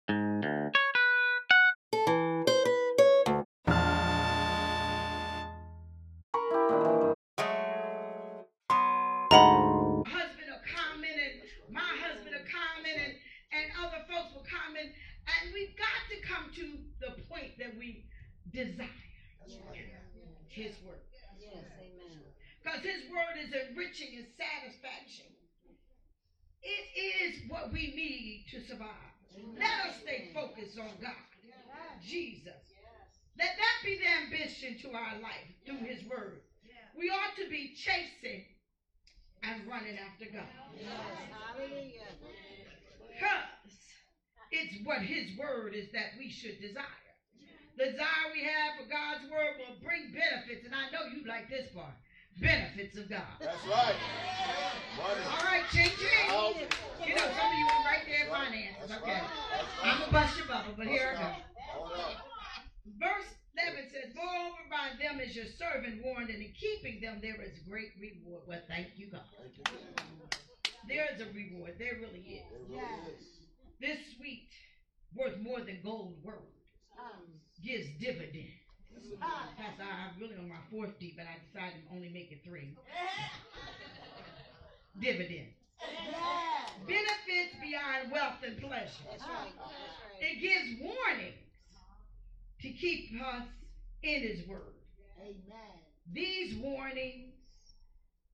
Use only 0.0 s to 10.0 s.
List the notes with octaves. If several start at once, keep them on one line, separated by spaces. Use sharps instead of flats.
G#2
D2
C#5
B4
F#5
A4
E3
C5
B4
C#5
D2
A#1 E2 G#3 A5 F6
A#4 A#5 B5 C#6
E4 G4
A#2 D#3 D4
D#3 E3
G2
F#3 G#3 A3
F#3 B3 C6
D2 G#2 A#3 D#5 F#5 A#5 B5